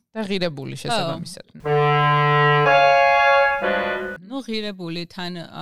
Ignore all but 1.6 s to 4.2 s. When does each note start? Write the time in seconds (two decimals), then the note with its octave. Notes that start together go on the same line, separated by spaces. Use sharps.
1.65 D3
2.65 C#5 F5 G#5
3.62 F3 G3 G#3 D4 F#4 B4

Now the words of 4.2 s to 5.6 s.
ნუ ღირებული თან